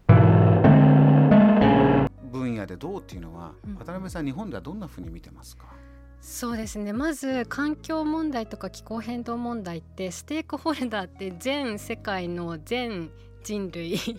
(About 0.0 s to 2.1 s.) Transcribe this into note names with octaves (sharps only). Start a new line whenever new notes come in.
G#2 B2 E3
D3 G#3 A3 C4
G#3 A3
A#1 C#3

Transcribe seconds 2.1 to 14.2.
分野でどうっていうのは、渡辺さん日本ではどんなふうに見てますか？そうですね。まず環境問題とか気候変動問題ってステークホルダーって全世界の全人類